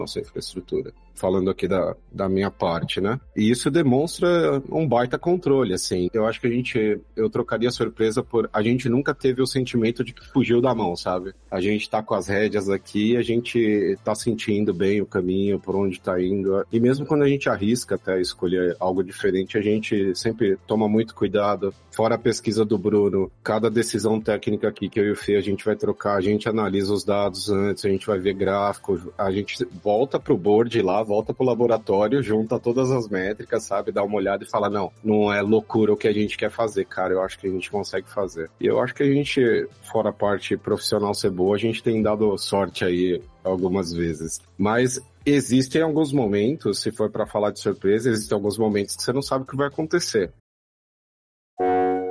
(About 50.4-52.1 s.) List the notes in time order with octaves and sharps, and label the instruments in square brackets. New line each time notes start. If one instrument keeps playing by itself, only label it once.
[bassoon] F#2 [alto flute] F#5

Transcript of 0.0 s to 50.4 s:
a nossa infraestrutura falando aqui da, da minha parte, né? E isso demonstra um baita controle, assim. Eu acho que a gente, eu trocaria surpresa por, a gente nunca teve o sentimento de que fugiu da mão, sabe? A gente tá com as rédeas aqui, a gente tá sentindo bem o caminho, por onde tá indo. E mesmo quando a gente arrisca até escolher algo diferente, a gente sempre toma muito cuidado. Fora a pesquisa do Bruno, cada decisão técnica aqui que eu e o Fê a gente vai trocar, a gente analisa os dados antes, a gente vai ver gráfico, a gente volta pro board lá, volta pro laboratório, junta todas as métricas, sabe? Dá uma olhada e fala, não, não é loucura o que a gente quer fazer, cara. Eu acho que a gente consegue fazer. E eu acho que a gente, fora a parte profissional ser boa, a gente tem dado sorte aí algumas vezes. Mas existem alguns momentos, se for para falar de surpresa, existem alguns momentos que você não sabe o que vai acontecer.